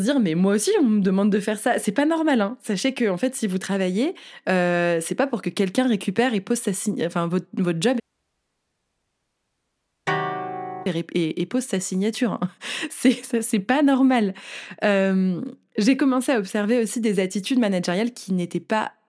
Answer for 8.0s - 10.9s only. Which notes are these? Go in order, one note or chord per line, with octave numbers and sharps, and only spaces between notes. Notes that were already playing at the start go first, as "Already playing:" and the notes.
C3 D#3 F#3 F#4 G4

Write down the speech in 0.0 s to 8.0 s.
dire, mais moi aussi, on me demande de faire ça. C'est pas normal, hein. Sachez que, en fait, si vous travaillez, euh, c'est pas pour que quelqu'un récupère et pose sa signature, enfin, votre, votre, job